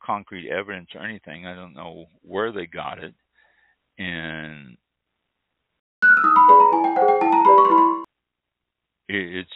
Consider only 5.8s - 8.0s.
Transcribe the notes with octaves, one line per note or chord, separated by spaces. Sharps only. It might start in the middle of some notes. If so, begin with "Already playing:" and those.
F#6
F6
E6
D#4 D#6
B5
G#4 B4 D5 B5
A#5
E4 G#5
G5
C5 F#5
G#4
G5
E4 A5
A#5
G4 B4 D5 B5
C#6
C6
E4 B5
C6